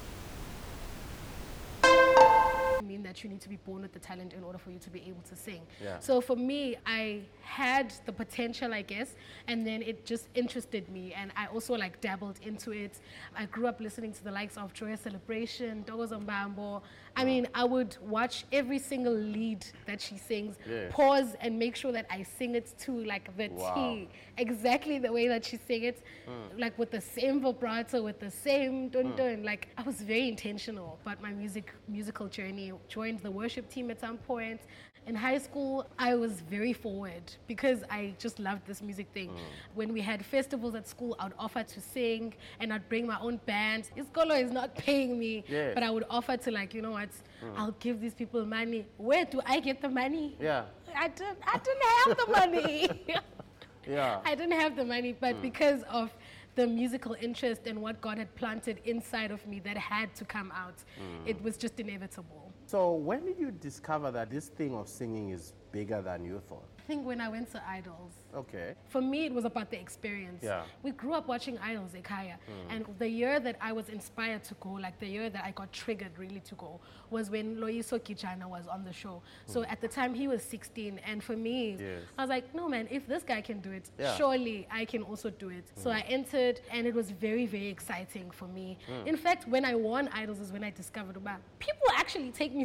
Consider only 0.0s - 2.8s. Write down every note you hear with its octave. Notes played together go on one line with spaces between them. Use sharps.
E4 C5
A5 A#5